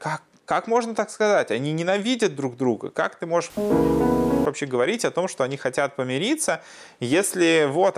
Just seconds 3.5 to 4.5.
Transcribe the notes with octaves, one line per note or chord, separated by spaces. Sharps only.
G#3
C#2 C#3 E3 A#3
B3
C#4